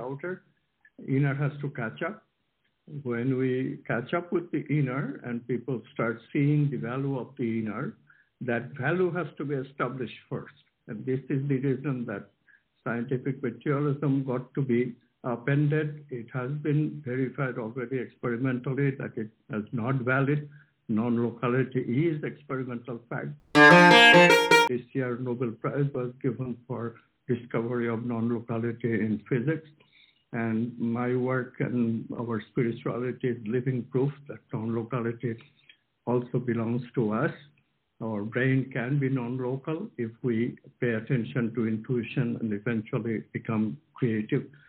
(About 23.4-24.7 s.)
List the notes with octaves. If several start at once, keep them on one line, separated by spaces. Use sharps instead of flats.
D3
F3
A#3
F3
A#4
A#4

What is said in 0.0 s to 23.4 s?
outer. Inner has to catch up. When we catch up with the inner and people start seeing the value of the inner, that value has to be established first. And this is the reason that scientific materialism got to be appended. It has been verified already experimentally that it is not valid. Non-locality is experimental fact.